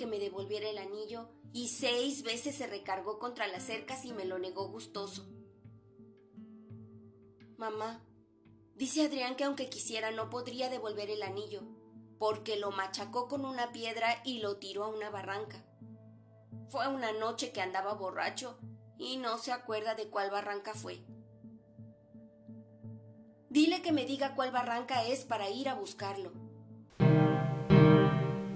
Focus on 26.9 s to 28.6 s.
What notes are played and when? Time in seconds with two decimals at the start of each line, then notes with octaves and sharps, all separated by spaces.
27.00 C3 D#3 G3
27.70 C3 D#3 G3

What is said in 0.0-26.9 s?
que me devolviera el anillo, y seis veces se recargó contra las cercas y me lo negó gustoso. Mamá, dice Adrián que aunque quisiera no podría devolver el anillo, porque lo machacó con una piedra y lo tiró a una barranca. Fue una noche que andaba borracho y no se acuerda de cuál barranca fue. Dile que me diga cuál barranca es para ir a buscarlo.